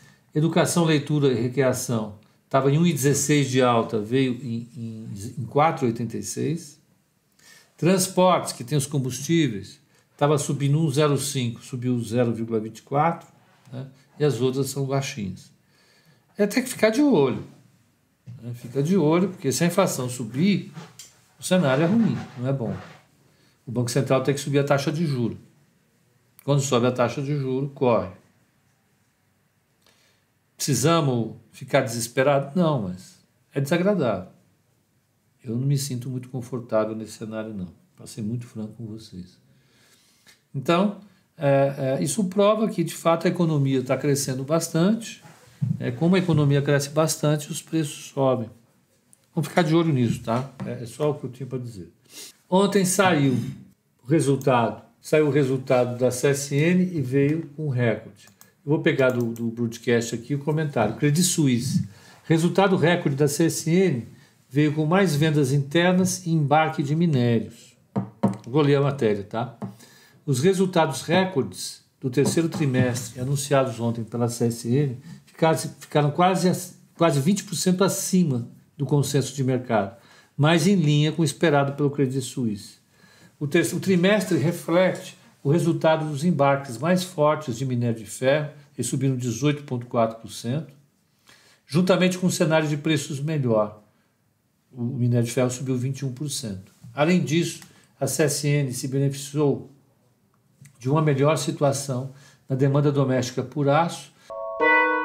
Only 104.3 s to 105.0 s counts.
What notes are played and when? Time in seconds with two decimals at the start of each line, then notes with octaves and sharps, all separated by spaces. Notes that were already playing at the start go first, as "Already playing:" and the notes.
Already playing: C#5 E5 A#5 C#6
104.60 D#4 A#4 B4 D#5 A#5 C#6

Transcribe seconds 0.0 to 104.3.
Educação, leitura e recreação, estava em 1,16 de alta, veio em, em, em 4,86. Transportes, que tem os combustíveis, estava subindo 1,05, subiu 0,24, né? e as outras são baixinhas. É ter que ficar de olho. Né? Fica de olho, porque se a inflação subir, o cenário é ruim, não é bom. O Banco Central tem que subir a taxa de juro. Quando sobe a taxa de juro, corre. Precisamos ficar desesperados? Não, mas é desagradável. Eu não me sinto muito confortável nesse cenário, não. Para ser muito franco com vocês. Então, é, é, isso prova que, de fato, a economia está crescendo bastante é, como a economia cresce bastante, os preços sobem. Vamos ficar de olho nisso, tá? É, é só o que eu tinha para dizer. Ontem saiu o resultado, saiu o resultado da CSN e veio um recorde. Eu vou pegar do, do broadcast aqui o comentário. Credit Suisse. Resultado recorde da CSN veio com mais vendas internas e embarque de minérios. Vou ler a matéria, tá? Os resultados recordes do terceiro trimestre anunciados ontem pela CSN ficaram quase, quase 20% acima do consenso de mercado, mas em linha com o esperado pelo Credit Suisse. O, o trimestre reflete o resultado dos embarques mais fortes de minério de ferro, eles subiram 18,4%, juntamente com um cenário de preços melhor. O minério de ferro subiu 21%. Além disso, a CSN se beneficiou de uma melhor situação na demanda doméstica por aço